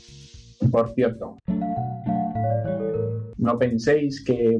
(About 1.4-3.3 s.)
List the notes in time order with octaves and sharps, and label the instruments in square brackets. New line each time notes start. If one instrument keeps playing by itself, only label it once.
[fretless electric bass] F#3 A3 D4
[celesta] F5
[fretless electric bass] B2 [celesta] F#5
[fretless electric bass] F#3 A3 D4 [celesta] F5
[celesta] F#5
[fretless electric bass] A2 [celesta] F5
[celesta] C#5
D5
[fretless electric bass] E3 G3 [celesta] C#5
[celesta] A4
[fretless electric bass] A2 [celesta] A#4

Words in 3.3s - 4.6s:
no penséis que